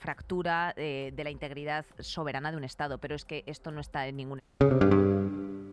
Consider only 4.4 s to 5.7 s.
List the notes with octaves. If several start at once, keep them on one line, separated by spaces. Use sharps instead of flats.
C#3
C3
G2
G2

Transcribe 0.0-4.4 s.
fractura eh, de la integridad soberana de un Estado. Pero es que esto no está en ningún